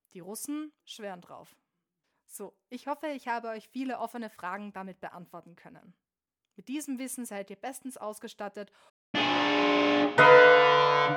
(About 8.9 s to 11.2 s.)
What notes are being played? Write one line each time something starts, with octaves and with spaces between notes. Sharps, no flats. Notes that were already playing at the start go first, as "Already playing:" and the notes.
D4 G#4
D3 B4 D#5 F5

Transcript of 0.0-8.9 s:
Die Russen schwören drauf. So, ich hoffe, ich habe euch viele offene Fragen damit beantworten können. Mit diesem Wissen seid ihr bestens ausgestattet,